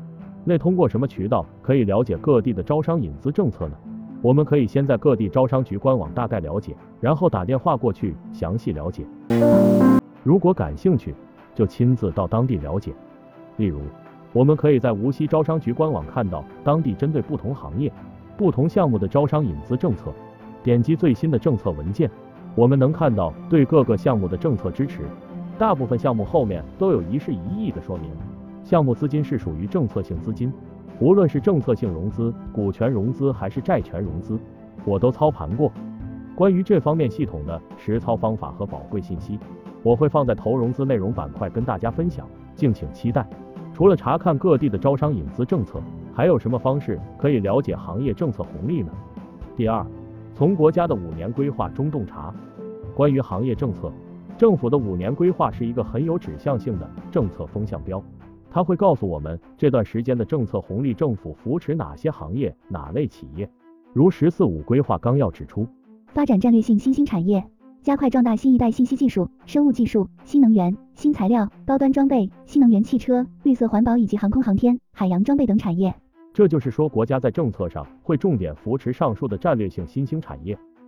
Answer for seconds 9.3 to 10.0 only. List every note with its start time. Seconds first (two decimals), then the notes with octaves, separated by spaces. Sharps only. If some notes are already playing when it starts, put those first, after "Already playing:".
Already playing: A#2
9.41 D4
9.52 G3
9.80 C4